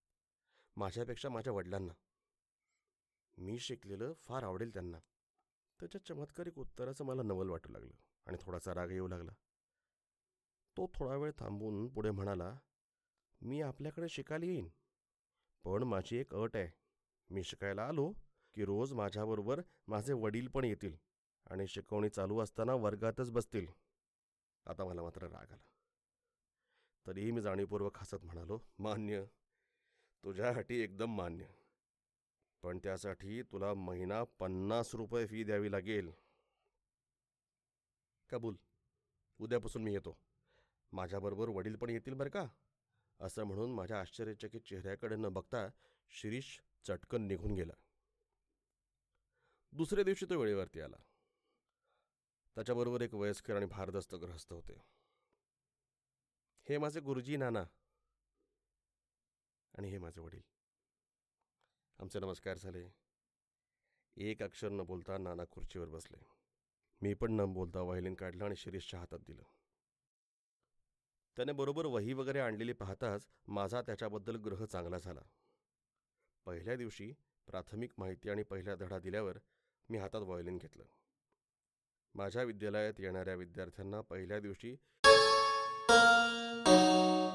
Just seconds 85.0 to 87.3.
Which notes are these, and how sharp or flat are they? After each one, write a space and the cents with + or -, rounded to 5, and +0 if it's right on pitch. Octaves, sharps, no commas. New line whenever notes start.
A4 +0 C#5 +0 G#5 +0
A#3 +0 A#4 +0
F#3 +0 D#4 +0